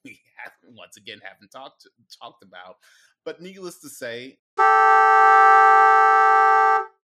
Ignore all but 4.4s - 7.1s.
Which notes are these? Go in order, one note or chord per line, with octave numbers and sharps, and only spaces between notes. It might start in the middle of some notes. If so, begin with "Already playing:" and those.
G4 A4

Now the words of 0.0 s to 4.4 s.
we haven't once again haven't talked talked about but needless to say